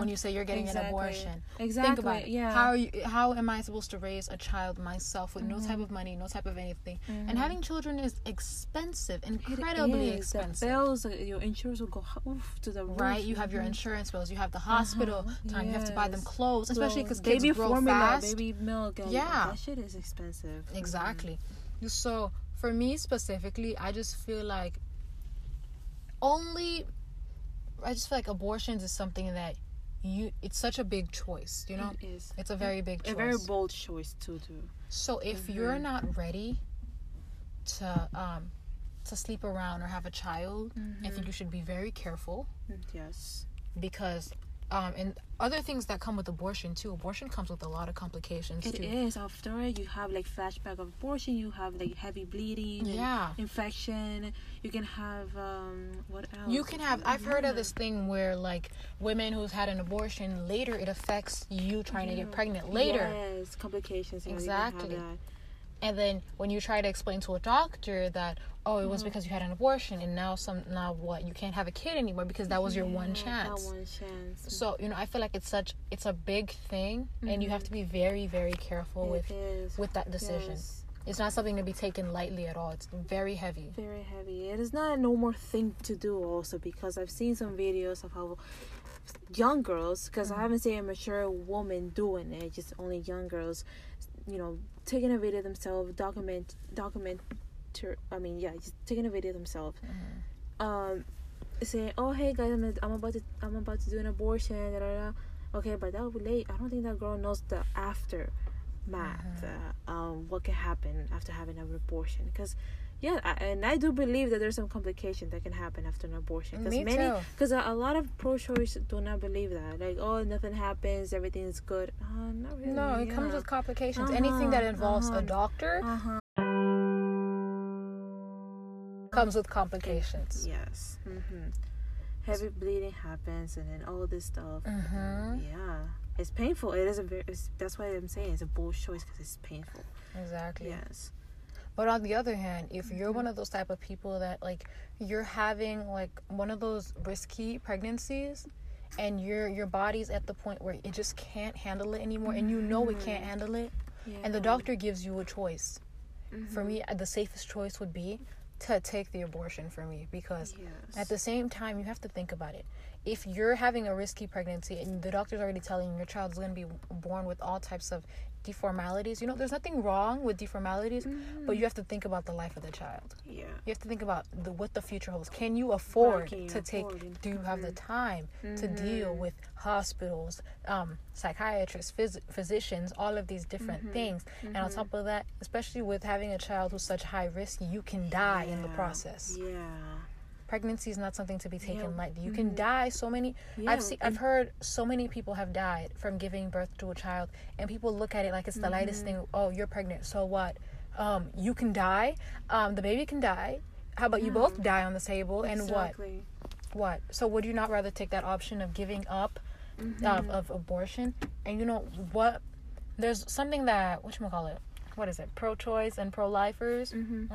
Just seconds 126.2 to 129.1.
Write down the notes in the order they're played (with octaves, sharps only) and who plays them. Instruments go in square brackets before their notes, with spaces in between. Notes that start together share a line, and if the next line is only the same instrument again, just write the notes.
[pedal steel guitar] G3 B4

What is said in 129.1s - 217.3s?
comes with complications. Yes. hmm Heavy bleeding happens, and then all this stuff. Mm-hmm. Yeah, it's painful. It is a very. It's, that's why I'm saying it's a bold choice because it's painful. Exactly. Yes. But on the other hand, if you're one of those type of people that like you're having like one of those risky pregnancies and your your body's at the point where it just can't handle it anymore and you know it can't handle it Yeah. and the doctor gives you a choice. For Mhm. me, uh, the safest choice would be to take the abortion for me because Yes. at the same time you have to think about it. If you're having a risky pregnancy and the doctor's already telling you your child is going to be born with all types of deformalities, you know, there's nothing wrong with deformalities, Mm-hmm. but you have to think about the life of the child. yeah. You have to think about the, what the future holds. Can you afford can you to take? afford it? Do you have the time to deal with hospitals, um, psychiatrists, phys- physicians, all of these different things? And on top of that, especially with having a child who's such high risk, you can die in the process. Yeah. Pregnancy is not something to be taken Yeah. lightly. You can die so many. Yeah, I've seen. I've heard so many people have died from giving birth to a child, and people look at it like it's the lightest Mm-hmm. thing. Oh, you're pregnant, so what? Um, you can die. Um, the baby can die. How about you both die on the table? And what? What? So would you not rather take that option of giving up Mm-hmm. of, of abortion? And you know what? There's something that what call it? What is it? Pro-choice and pro-lifers, Mm-hmm.